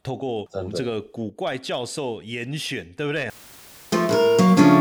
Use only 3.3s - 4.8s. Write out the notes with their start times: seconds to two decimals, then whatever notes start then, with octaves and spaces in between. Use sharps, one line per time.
3.92 F3 A3
4.09 A2 A4 A#4
4.39 F#3 A#3
4.57 C#3 F3 A3 C#4 D4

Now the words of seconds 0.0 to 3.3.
透过我们这个古怪教授严选，对不对？